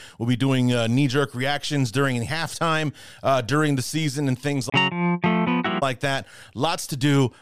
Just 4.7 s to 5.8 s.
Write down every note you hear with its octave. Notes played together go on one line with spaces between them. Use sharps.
C#3 F#3 A#5
F3
F3 A3
F3 B3
F3 G3 A#3 E4 F#4